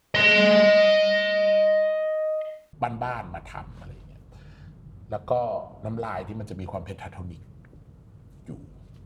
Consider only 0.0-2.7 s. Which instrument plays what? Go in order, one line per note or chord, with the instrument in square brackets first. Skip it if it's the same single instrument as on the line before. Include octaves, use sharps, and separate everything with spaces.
[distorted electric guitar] D#5 C6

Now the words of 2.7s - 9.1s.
บ้านๆมาทำอะไรอย่างเงี้ยแล้วก็ น้ำลายที่มันจะมีความ pentatonic อยู่